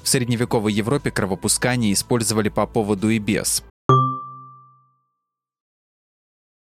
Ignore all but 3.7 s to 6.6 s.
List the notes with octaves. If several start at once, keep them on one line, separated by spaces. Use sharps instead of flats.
C3 D6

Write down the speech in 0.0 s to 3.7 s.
В средневековой Европе кровопускание использовали по поводу и без.